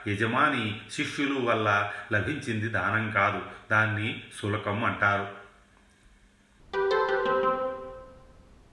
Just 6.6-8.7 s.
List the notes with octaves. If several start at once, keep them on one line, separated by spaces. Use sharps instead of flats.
G4 B4
A4 C5
G4 B4
C4
C4